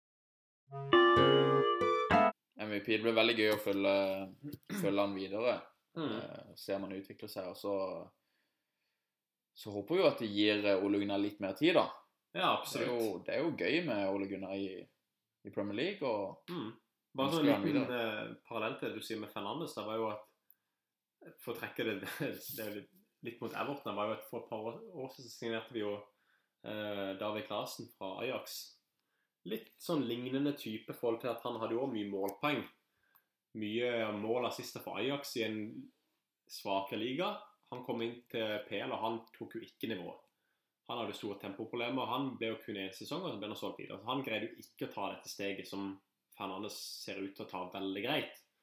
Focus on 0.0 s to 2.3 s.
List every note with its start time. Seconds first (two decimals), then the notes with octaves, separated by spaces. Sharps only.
0.70 C#3
0.93 C4 C#4 F4 D5
1.16 C#3 C4 G#4 A#4
1.81 A4 B4 D6
2.11 G#3 A3 B3 D4 A4 E5 F5